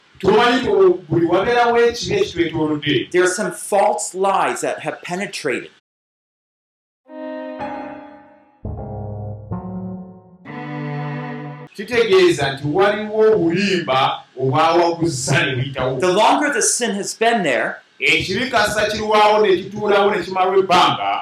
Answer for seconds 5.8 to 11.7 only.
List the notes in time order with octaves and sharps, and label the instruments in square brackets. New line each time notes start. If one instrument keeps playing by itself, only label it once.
[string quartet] C4 D#4
[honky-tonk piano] C#2 D4 G#5
[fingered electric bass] D2 G#2
C2 G#2
A2 F3 F#3
[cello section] D3 B3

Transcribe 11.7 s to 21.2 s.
Kitegeeza nti waliwo obulimba obwawaguza ne buyitawo The longer the sin has been there, ekibi kasa kirwawo ne kituulawo ne kimalwa ebbanga.